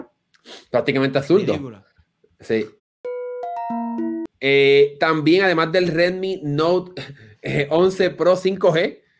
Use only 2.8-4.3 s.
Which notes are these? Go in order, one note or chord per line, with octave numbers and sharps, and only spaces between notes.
B4
F5
A#5
A#3
E4